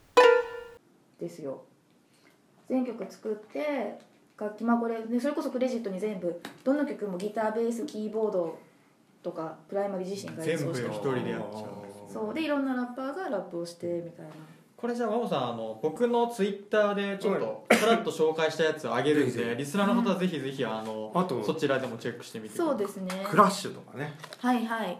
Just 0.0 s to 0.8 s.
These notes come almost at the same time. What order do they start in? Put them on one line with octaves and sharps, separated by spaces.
B4 A5 A#4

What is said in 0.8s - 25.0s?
ですよ。全曲作って楽器まあこれ、ね、それこそクレジットに全部どの曲もギターベースキーボードとかプライマリー自身が演奏して全部一人でやっちゃうそう。でいろんなラッパーがラップをしてみたいな。これじゃあ真帆さんあの僕のツイッターでちょっとさらっと紹介したやつをあげるんでリスナーの方はぜひぜひあのあとそちらでもチェックしてみてそうですね。クラッシュとかね。はいはい。